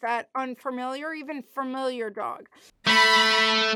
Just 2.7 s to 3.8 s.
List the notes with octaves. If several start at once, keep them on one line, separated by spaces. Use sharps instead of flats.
A3 B5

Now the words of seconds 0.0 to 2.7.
that unfamiliar, even familiar dog.